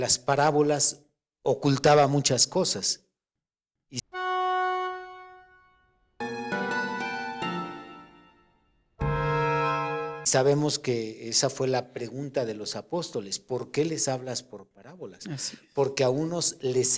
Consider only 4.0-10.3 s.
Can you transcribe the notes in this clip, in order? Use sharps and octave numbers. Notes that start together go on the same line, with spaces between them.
F#4 F#5
B2 A#3 G#5 A6
G3 B4 F#5
A5 B5
G5
F3 A3 D4 A4 F5 A#5
D3 A#4 C5 E5 G#5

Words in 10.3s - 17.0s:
sabemos que esa fue la pregunta de los apóstoles. ¿Por qué les hablas por parábolas? Porque a unos les